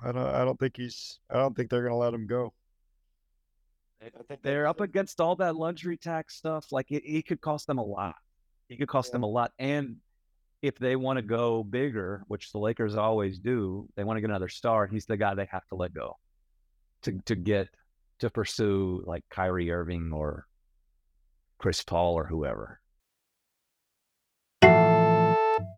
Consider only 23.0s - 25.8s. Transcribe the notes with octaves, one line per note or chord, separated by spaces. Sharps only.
A2 E3 F3 F#4 A4 E5 C7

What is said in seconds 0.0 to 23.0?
I don't. I don't think he's. I don't think they're going to let him go. I think They're up against all that luxury tax stuff. Like it, it could cost them a lot. It could cost them a lot. And if they want to go bigger, which the Lakers always do, they want to get another star. He's the guy they have to let go to to get to pursue like Kyrie Irving or Chris Paul or whoever.